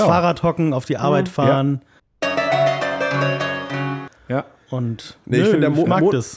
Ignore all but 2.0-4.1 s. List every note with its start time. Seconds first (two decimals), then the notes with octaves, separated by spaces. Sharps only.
2.22 F#2 C#5 D#5
2.37 D5 E5
2.51 C#3 F#3 E5 F#5
2.66 D#5 F5
2.81 F#2 C5 D5
3.00 C5 D5
3.11 C#3 F#3
3.21 C#5 D#5
3.40 F#2 C#5 D#5
3.70 C#3 F#3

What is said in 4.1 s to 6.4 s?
Ja. Und Nee, ich Nö, finde, der Mo Mo das.